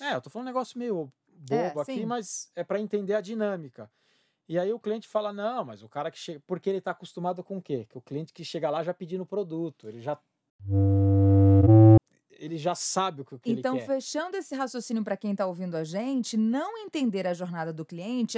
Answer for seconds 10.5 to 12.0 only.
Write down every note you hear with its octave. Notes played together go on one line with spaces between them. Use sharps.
G2
G2
A2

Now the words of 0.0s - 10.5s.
É, eu tô falando um negócio meio É, bobo aqui, sim. mas é para entender a dinâmica. E aí o cliente fala: "Não, mas o cara que chega, porque ele tá acostumado com o quê? Que o cliente que chega lá já pedindo o produto, ele já